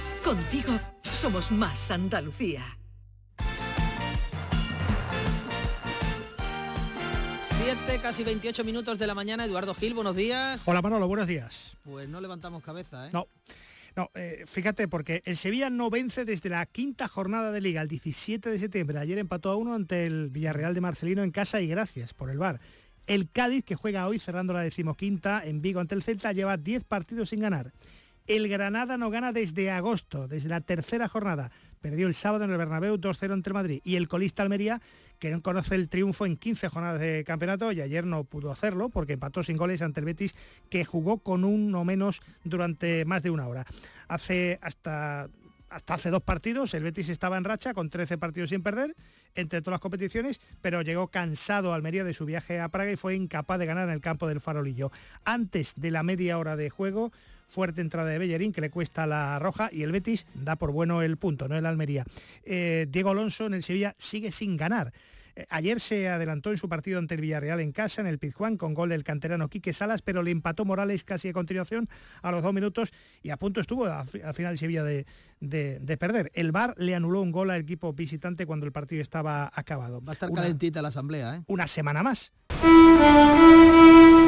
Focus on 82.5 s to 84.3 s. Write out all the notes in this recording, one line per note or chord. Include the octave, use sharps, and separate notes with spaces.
E4
D4
E4
E4